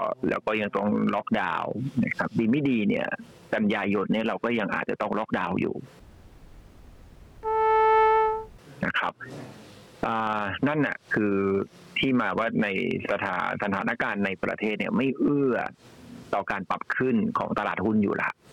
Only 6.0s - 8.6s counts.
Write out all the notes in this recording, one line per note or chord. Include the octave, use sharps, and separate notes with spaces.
A4